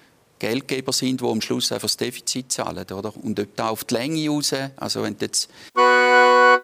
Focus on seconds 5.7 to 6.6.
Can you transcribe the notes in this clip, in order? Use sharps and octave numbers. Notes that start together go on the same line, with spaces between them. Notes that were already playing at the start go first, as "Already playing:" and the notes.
B3 F#4 B4 C#6 F#6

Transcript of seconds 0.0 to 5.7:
Geldgeber sind, die am Schluss einfach das Defizit zahlen. Oder? Und ob da auf die Länge raus, also wenn du jetzt